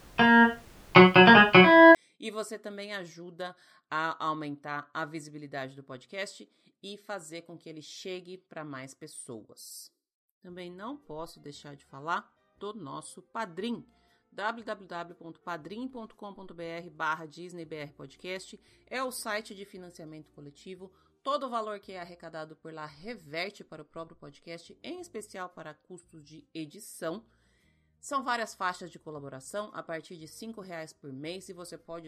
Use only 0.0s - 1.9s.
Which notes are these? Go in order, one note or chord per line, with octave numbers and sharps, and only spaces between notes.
A#3
F#3
F#3
A#3
G#3
F#3
E4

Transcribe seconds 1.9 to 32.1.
E você também ajuda a aumentar a visibilidade do podcast e fazer com que ele chegue para mais pessoas. Também não posso deixar de falar do nosso padrinho www.padrim.com.br barra DisneyBR Podcast é o site de financiamento coletivo. Todo o valor que é arrecadado por lá reverte para o próprio podcast, em especial para custos de edição. São várias faixas de colaboração a partir de R$ reais por mês e você pode